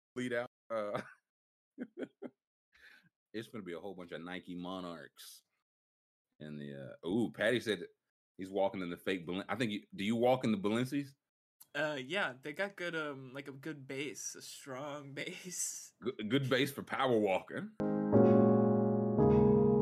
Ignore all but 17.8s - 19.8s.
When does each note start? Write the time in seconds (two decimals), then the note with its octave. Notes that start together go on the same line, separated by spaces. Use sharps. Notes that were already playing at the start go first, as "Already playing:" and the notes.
Already playing: D#3 G#3 C4 D#4
18.12 A#2 G#3 C#4 F#4
19.18 D#2 C#3 G#3 D#4 G#4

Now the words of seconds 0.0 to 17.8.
lead out. Uh, it's going to be a whole bunch of Nike Monarchs. And the, uh, ooh, Patty said he's walking in the fake. Balen- I think, you, do you walk in the Balenci's? Uh, yeah, they got good, um, like a good base, a strong base. Good, good base for power walking.